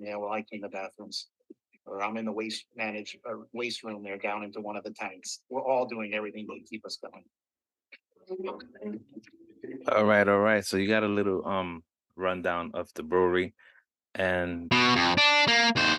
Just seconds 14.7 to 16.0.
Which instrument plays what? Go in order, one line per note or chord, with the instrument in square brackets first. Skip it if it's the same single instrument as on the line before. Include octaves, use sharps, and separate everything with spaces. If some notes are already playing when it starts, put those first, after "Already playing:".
[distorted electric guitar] B2
F2
D4
A#3
D#2 C5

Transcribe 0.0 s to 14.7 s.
Yeah, well, I clean the bathrooms, or I'm in the waste manage or waste room there down into one of the tanks. We're all doing everything to keep us going. All right, all right. So you got a little um rundown of the brewery. And